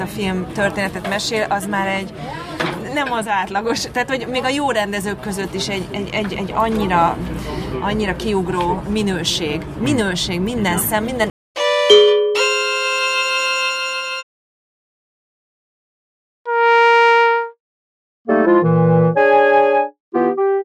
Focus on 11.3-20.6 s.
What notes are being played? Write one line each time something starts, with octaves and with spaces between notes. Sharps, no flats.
B4 D5
G#4 G7
C5 F6
A#4
G3 A3 A#3 D#4 A4
F3 G#3 E4 F4
A#2 E3
D4 G#4 C#5 G#5
E3 B3 F4 G4
G4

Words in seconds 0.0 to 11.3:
a film történetet mesél, az már egy nem az átlagos. Tehát, hogy még a jó rendezők között is egy, egy, egy, egy annyira, annyira kiugró minőség. Minőség, minden szem, minden